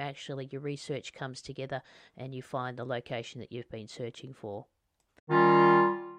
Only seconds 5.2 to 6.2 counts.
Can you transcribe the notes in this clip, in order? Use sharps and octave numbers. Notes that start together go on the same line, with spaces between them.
D#3 G3 C#4 F4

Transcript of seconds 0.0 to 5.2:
actually, your research comes together and you find the location that you've been searching for.